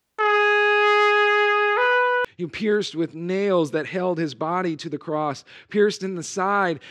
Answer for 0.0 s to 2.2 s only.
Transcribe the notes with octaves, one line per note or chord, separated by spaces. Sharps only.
G#4
B4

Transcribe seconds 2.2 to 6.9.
He pierced with nails that held his body to the cross, pierced in the side